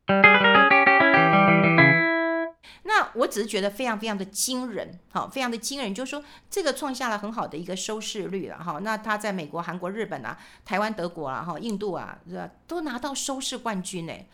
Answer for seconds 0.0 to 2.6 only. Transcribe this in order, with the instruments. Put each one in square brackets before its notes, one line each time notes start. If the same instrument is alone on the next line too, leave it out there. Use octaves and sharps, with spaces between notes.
[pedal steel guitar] G3
G3 G#4
B4
G3 A#4
C#4 G#4
C#4 G4
C#4 G4
C#4 E4
E3 G4
G3
E3
E3
C#3 E4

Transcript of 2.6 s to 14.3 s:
那我只是觉得非常非常的惊人，哈，非常的惊人，就是说这个创下了很好的一个收视率了哈。那他在美国、韩国、日本啊、台湾、德国啊、哈、印度啊，是吧，都拿到收视冠军呢。